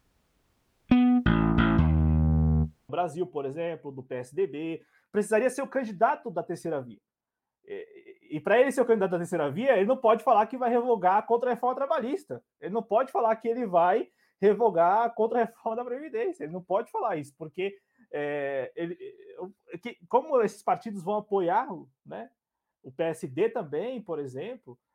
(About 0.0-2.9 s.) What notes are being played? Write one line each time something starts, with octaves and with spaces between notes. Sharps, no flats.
B3
A1
A1
D#2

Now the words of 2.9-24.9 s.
Brasil, por exemplo, do PSDB, precisaria ser o candidato da terceira via. E, e para ele ser o candidato da terceira via, ele não pode falar que vai revogar a reforma trabalhista. Ele não pode falar que ele vai revogar a reforma da Previdência. Ele não pode falar isso, porque é, ele, que, como esses partidos vão apoiar né, o PSD também, por exemplo,